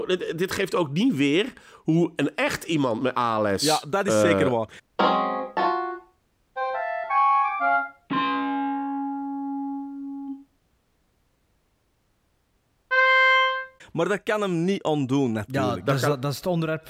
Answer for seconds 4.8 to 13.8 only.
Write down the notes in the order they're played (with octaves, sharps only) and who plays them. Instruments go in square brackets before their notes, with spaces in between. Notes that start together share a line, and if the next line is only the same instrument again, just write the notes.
[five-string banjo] F#3 G#3 C4 C#4 G#4
F4 F#4 A5
[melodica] C5 G5
E5 F5 A5
[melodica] G5 G#5 [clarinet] C#6
[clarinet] D6
[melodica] C#4 [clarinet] F5
[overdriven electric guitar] C#4 C6
[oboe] C5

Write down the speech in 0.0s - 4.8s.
Dit, dit geeft ook niet weer hoe een echt iemand met ALS... Ja, dat is eh, zeker waar.